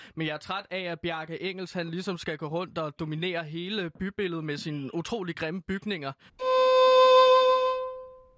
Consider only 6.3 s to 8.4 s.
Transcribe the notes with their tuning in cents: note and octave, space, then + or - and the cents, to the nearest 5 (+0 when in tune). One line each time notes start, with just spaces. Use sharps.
C5 -30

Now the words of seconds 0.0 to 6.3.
Men jeg er træt af, at Bjarke Engels han ligesom skal gå rundt og dominere hele bybilledet med sine utrolig grimme bygninger.